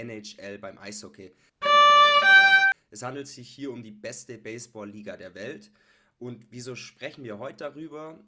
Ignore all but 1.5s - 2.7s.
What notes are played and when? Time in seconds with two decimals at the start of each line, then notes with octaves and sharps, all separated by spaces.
1.65 D5
2.25 G5